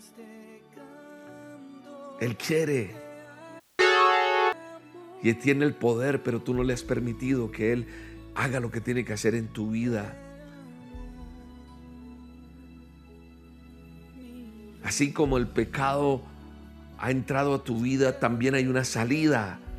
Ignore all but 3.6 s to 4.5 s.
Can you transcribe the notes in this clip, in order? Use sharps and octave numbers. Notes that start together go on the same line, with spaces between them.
F#4 G#4 A4 C#5